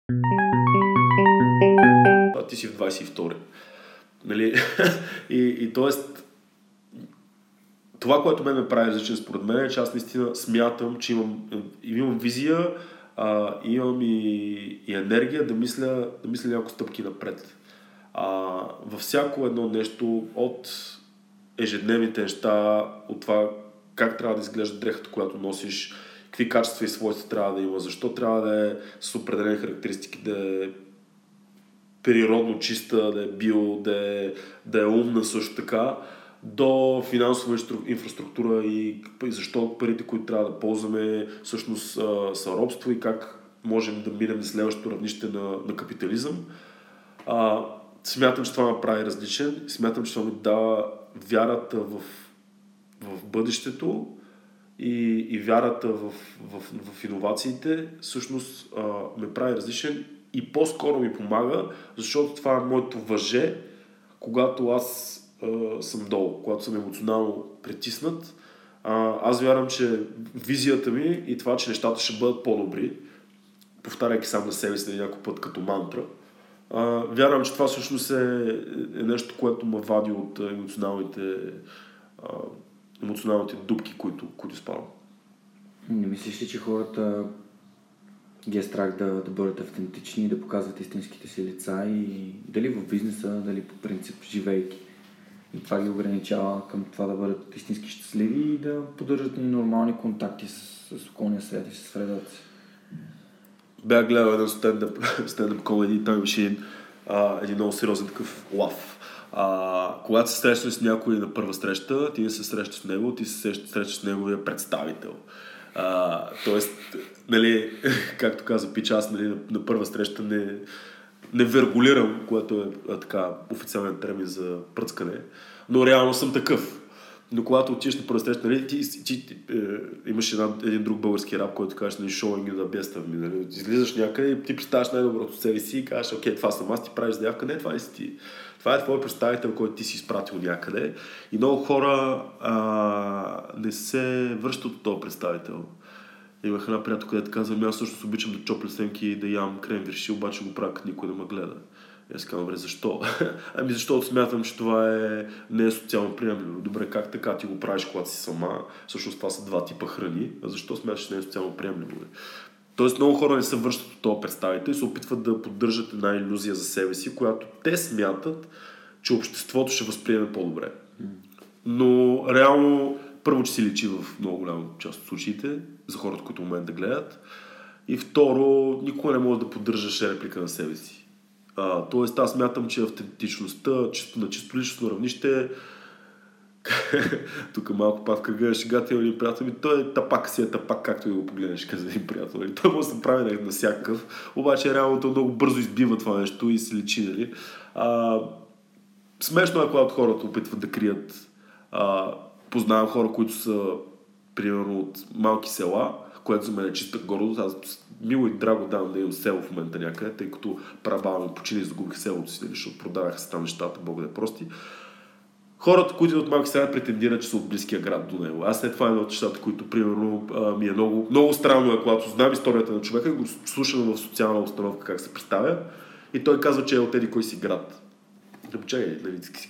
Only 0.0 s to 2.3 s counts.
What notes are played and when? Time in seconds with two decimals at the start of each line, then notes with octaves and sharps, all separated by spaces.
0.09 B2
0.24 A#5
0.31 G3
0.38 G#5
0.52 B2 A#5
0.67 C#6
0.74 G3
0.81 B5
0.96 B2 C#6
1.11 B5
1.18 G3
1.26 A#5
1.40 B2
1.61 G3
1.78 G5
1.83 B2 G#5
2.05 G3 G5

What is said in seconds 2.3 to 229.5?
а ти си в 22. Нали? и, и т.е. това, което мен ме прави различен според мен е, че аз наистина смятам, че имам, имам визия, а, имам и, и енергия да мисля, да мисля няколко стъпки напред. А, във всяко едно нещо от ежедневните неща, от това как трябва да изглежда дрехата, която носиш, какви качества и свойства трябва да има, защо трябва да е с определени характеристики, да е природно чиста, да е био, да е, да е умна също така. до финансова инфраструктура и защо парите, които трябва да ползваме, всъщност са робство и как можем да минем на следващото равнище на, на капитализъм. А, смятам, че това ме прави различен. Смятам, че това ми дава вярата в, в бъдещето и, и вярата в, в, в иновациите. Всъщност а, ме прави различен и по-скоро ми помага, защото това е моето въже, когато аз а, съм долу, когато съм емоционално притиснат. А, аз вярвам, че визията ми и това, че нещата ще бъдат по-добри, повтаряйки сам на себе си някой път като мантра, а, вярвам, че това всъщност е, е нещо, което ме вади от емоционалните, а, емоционалните дубки, които, които спавам. Не мислиш ли, че хората ги е страх да, да бъдат автентични, да показват истинските си лица и дали в бизнеса, дали по принцип живейки? И това ги ограничава към това да бъдат истински щастливи и да поддържат нормални контакти с, с околния свят и с средата си. Бях гледал един стендъп, стендъп комеди, там имаше един, а, един много сериозен такъв лав. А, когато се срещаш с някой на първа среща, ти не се срещаш с него, ти се срещаш с неговия представител. А, тоест, нали, както каза Пич, аз нали, на, на първа среща не, не вергулирам, което е а, така официален термин за пръцкане, но реално съм такъв. Но когато отидеш на първа среща, нали, ти, ти, ти е, имаш една, един друг български раб, който казваш, нали, showing you the best of me, нали, излизаш някъде и ти представяш най-доброто себе си и кажеш, окей, това съм аз, ти правиш заявка, не, това не си ти. Това е твой представител, който ти си изпратил някъде. И много хора а, не се връщат от този представител. Имах една приятелка, която казва, ами аз също обичам да чопля семки и да ям крем вирши, обаче го правя, като никой да ме гледа. И аз казвам, добре, защо? ами защото смятам, че това е, не е социално приемливо. Добре, как така ти го правиш, когато си сама? Всъщност това са два типа храни. А защо смяташ, че не е социално приемливо? Тоест много хора не се връщат от този представител и се опитват да поддържат една иллюзия за себе си, която те смятат, че обществото ще възприеме по-добре. Но реално, първо, че си личи в много голяма част от случаите, за хората, които в момента гледат. И второ, никога не може да поддържаш реплика на себе си. А, тоест, аз мятам, че автентичността чисто, на чисто личностно равнище тук малко пак кръга шегата един приятел ми, той е тапак си е тапак, както и го погледнеш, каза един приятел. Нали? Той може да се прави на, на всякакъв, обаче реално то много бързо избива това нещо и се личи. Нали? А, смешно е, когато хората опитват да крият. А, познавам хора, които са примерно от малки села, което за мен е чиста гордост. Аз мило и драго давам да имам село в момента някъде, тъй като прабава ми почини и загубих селото си, нали, защото продаваха се там нещата, Бог да е прости. Хората, които от малки села претендират, че са от близкия град до него. Аз след това е едно от нещата, които примерно ми е много, много странно, е, когато знам историята на човека, го слушам в социална установка как се представя и той казва, че е от еди кой си град. Да чакай, нали, си